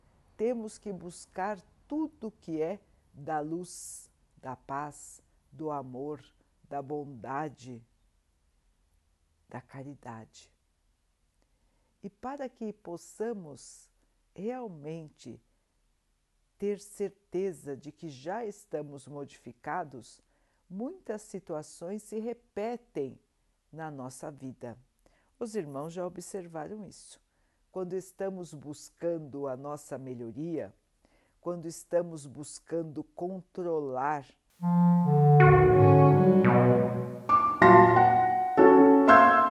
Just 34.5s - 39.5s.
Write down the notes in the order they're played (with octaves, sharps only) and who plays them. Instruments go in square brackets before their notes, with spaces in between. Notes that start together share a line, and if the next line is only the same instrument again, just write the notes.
[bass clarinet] F3
D3
[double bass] A#1 D#2 [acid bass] F#4
[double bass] G#2 C#4 [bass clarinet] D3
[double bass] F#3 [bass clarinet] G3
[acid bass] B2 [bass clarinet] G#3
[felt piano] D6
A#2 F#3 F5 A5 C6 A#6
F#5
C#4 F#4 A4
E5 F5 C6 E6 G6 G#6